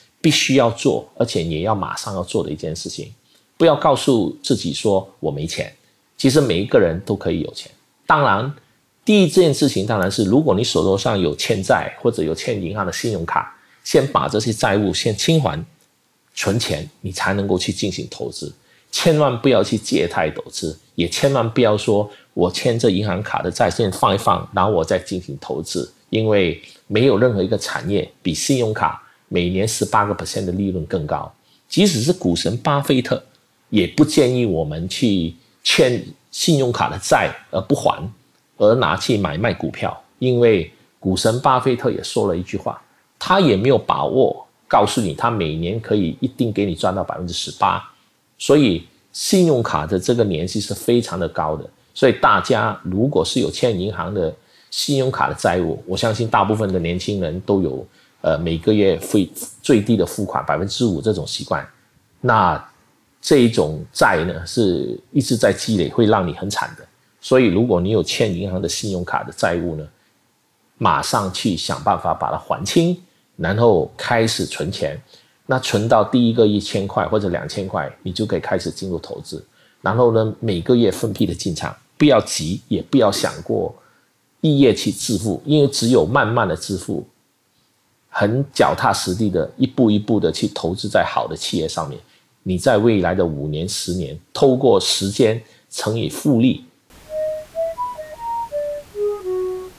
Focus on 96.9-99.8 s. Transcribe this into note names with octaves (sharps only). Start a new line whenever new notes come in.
D#5
E5
B5
D#5
A#5
D5
G#4
F#4